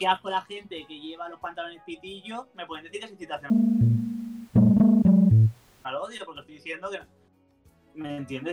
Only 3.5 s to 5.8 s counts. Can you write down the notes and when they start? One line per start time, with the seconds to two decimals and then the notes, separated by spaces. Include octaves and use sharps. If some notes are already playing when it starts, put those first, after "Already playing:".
Already playing: G#3 A#3
3.81 A#2
4.55 A#2 G3 A3
4.76 A3
4.80 G#3 A#3
5.05 F#3 G#3
5.31 A2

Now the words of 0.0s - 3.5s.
Que asco la gente que lleva los pantalones pitillos, me pueden decir que es incitación